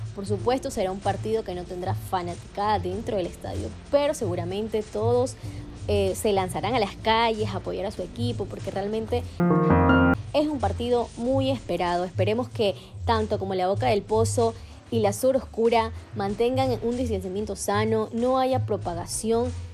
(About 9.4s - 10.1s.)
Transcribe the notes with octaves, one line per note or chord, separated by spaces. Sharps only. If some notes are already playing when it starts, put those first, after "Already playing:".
Already playing: F3 F6
D#3
F2
C4 F6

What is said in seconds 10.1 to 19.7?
es un partido muy esperado. Esperemos que tanto como la Boca del Pozo y la Sur Oscura mantengan un distanciamiento sano, no haya propagación,